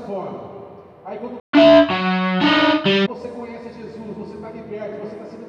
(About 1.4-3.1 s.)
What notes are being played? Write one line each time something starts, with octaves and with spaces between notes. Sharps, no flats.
D4 E5
F#3
D4 D#4
G3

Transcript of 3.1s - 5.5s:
você conhece Jesus, você está liberto, você está sendo